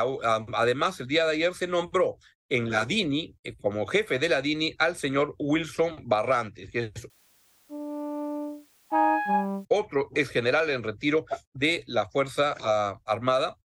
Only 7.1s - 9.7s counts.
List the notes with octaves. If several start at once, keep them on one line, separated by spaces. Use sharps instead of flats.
D4
D#4 G#5
G3